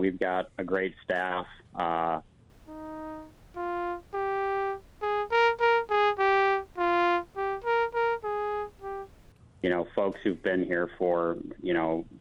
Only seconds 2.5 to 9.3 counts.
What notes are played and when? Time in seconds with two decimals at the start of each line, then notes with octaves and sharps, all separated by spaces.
2.68 D#4
3.56 F4
4.14 G4
5.02 G#4
5.31 A#4
5.60 A#4
5.90 G#4
6.19 G4
6.78 F4
7.36 G4
7.64 A#4
7.94 A#4
8.24 G#4
8.82 G4